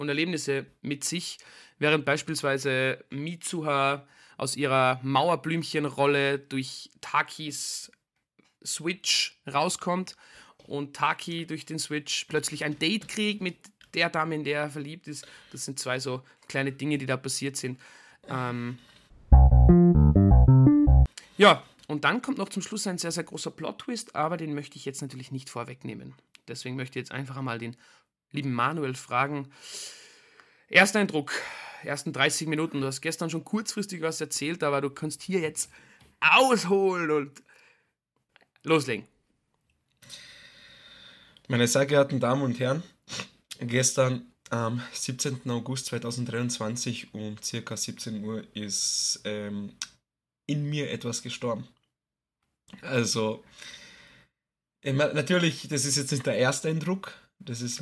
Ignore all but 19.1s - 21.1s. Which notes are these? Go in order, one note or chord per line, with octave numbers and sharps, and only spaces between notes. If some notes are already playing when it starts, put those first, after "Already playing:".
C2
B1
F3
D2
G2
B1
C3
D4
C2